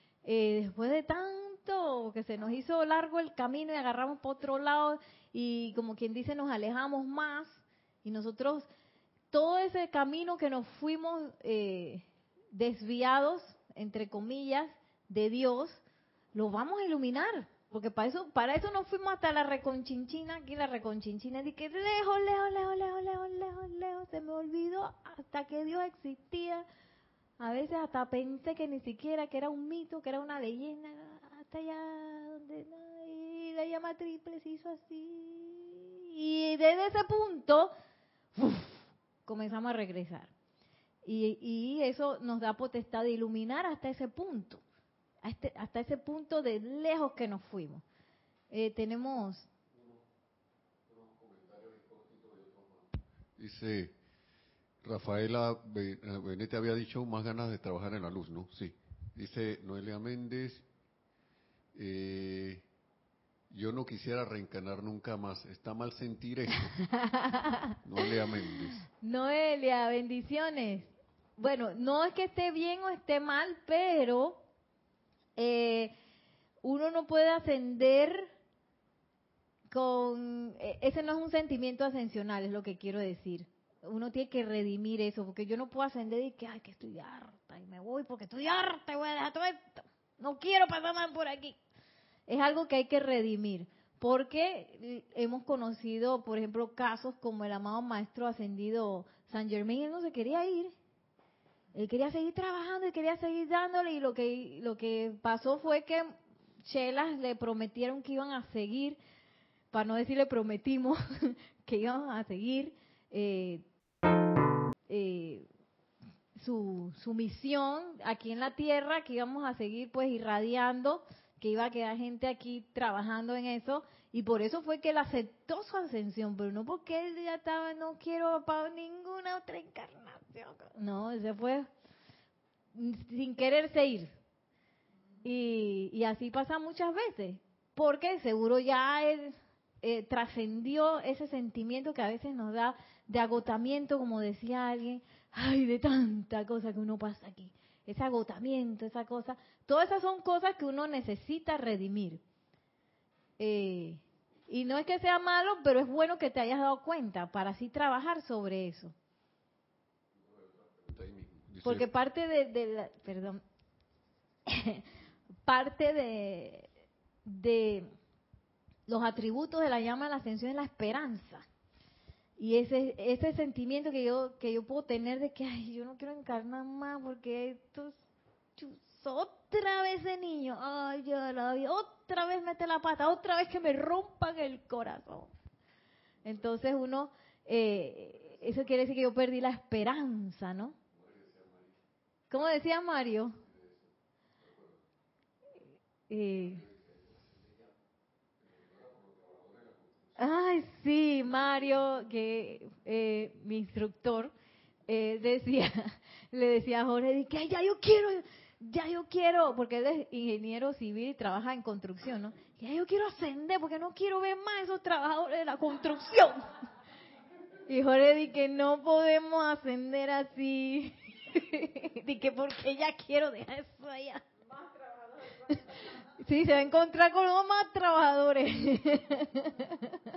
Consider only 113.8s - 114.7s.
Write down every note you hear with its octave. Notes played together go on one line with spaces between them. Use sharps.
F3 D#4 A4
B2 D3